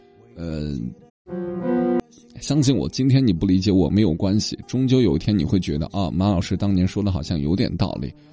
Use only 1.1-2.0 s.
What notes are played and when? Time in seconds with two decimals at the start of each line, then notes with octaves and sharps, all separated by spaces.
1.27 F3 F#3
1.58 F3 B3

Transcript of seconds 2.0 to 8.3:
相信我，今天你不理解我没有关系，终究有一天你会觉得啊，马老师当年说的好像有点道理。